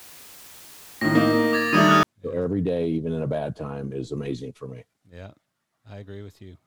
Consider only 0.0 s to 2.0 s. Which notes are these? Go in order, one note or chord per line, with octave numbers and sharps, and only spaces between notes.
A2 D#3 A#6
A#3 D#4
D6 G#6 A6
D#3 G3 A3 D#6 G#6 D#7
F6 F#6